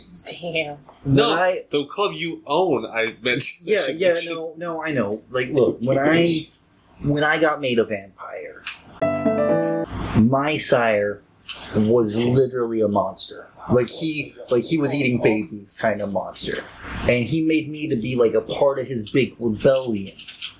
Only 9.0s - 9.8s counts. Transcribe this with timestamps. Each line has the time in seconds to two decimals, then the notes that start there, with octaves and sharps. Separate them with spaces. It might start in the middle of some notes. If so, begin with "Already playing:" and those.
9.01 G1 E5
9.25 A3 E5
9.38 D5
9.49 E3 D5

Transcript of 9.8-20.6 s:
my sire was literally a monster. Like he like he was eating babies kind of monster. And he made me to be like a part of his big rebellion.